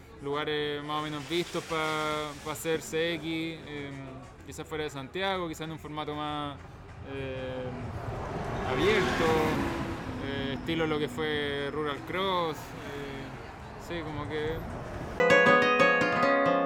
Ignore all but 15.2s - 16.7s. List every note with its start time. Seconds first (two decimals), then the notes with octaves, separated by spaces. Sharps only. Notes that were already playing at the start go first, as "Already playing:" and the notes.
Already playing: F3 G#3 B3 B4
15.30 C#5
15.46 G#3 B3 C#5
15.62 D#5
15.79 F3 C#5
16.01 F4
16.12 G#3 B3
16.22 C#4
16.46 F3